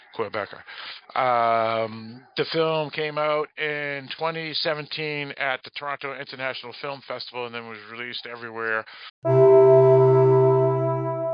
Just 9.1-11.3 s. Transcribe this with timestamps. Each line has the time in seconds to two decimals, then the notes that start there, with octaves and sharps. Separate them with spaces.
9.25 C3 E4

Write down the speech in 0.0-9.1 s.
Quebecer. Um, the film came out in 2017 at the Toronto International Film Festival and then was released everywhere